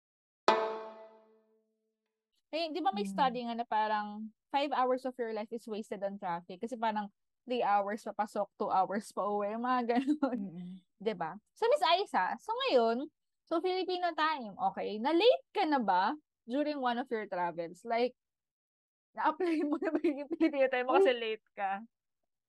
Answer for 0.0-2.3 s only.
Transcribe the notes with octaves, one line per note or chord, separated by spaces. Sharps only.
A3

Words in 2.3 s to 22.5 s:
Eh, di ba may Mm. study nga na parang 5 hours of your life is wasted on traffic kasi parang 3 hours papasok, 2 hours pa uwi, mga ganun. Mm-mm. 'Di ba? So, Miss Aisa, so ngayon, so Filipino time, okay, na-late ka na ba during one of your travels? Like, na-apply mo na ba yung Filipino time mo kasi late ka?